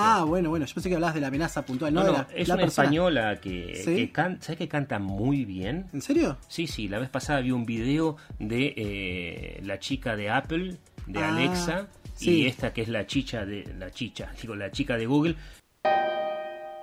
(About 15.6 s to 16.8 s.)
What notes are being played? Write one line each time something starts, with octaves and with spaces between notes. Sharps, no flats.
D#5 G5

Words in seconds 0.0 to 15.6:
ah, bueno, bueno. Yo pensé que hablabas de la amenaza puntual, no, No, de no, la, es la una persona. española que, ¿Sí? que can- ¿sabes que canta muy bien? ¿En serio? Sí, sí, la vez pasada vi un video de eh, la chica de Apple, de Ah, Alexa, sí. y esta que es la chicha de la chicha, digo, la chica de Google.